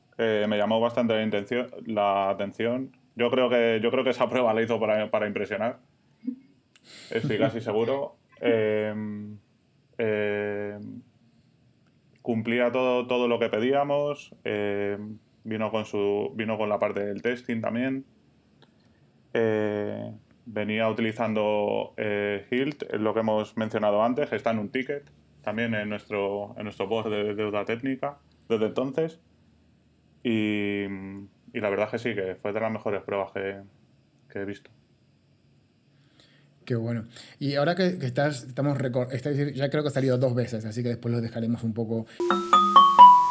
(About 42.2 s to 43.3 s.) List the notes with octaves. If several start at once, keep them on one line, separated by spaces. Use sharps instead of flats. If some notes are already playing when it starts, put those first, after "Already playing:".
Already playing: F4
E6
D#6
C#6
B5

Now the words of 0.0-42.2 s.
me llamó bastante la, intención, la atención. Yo creo, que, yo creo que esa prueba la hizo para, para impresionar. Estoy casi seguro. Em, em, cumplía todo, todo lo que pedíamos. Em, vino, con su, vino con la parte del testing también. Eh, venía utilizando eh, Hilt, lo que hemos mencionado antes, está en un ticket, también en nuestro, en nuestro post de deuda técnica desde entonces. Y, la verdad que sí, que fue de las mejores pruebas que, he visto. Qué bueno. Y ahora que, estás, estamos ya creo que ha salido dos veces, así que después lo dejaremos un poco